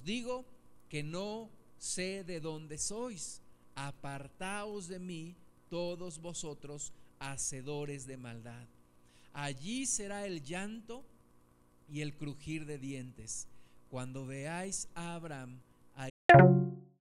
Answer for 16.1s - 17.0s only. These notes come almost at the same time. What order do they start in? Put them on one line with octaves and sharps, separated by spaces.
F4 C#3 F#3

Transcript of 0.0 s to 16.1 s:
digo que no sé de dónde sois. Apartaos de mí todos vosotros, hacedores de maldad. Allí será el llanto y el crujir de dientes, cuando veáis a Abraham, a